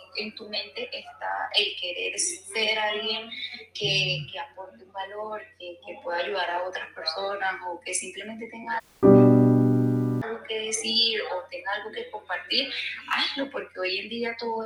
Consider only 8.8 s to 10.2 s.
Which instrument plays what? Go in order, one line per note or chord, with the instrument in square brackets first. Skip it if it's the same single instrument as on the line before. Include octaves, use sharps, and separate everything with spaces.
[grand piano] B2 G3 D4 G4